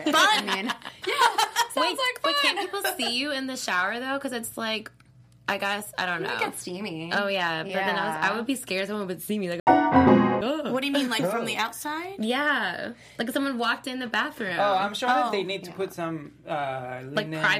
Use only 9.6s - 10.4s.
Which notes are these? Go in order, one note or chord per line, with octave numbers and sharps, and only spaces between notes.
D4 E4 F#5 A#5
F#1 F2 C4 F#5 B5
B2 F3 F#3 G#3 C4 G#4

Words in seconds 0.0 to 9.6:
Fun. I mean, yeah, sounds Wait, like but can't people see you in the shower though? Because it's like, I guess I don't know. It gets steamy. Oh yeah, but then I was I would be scared someone would see me like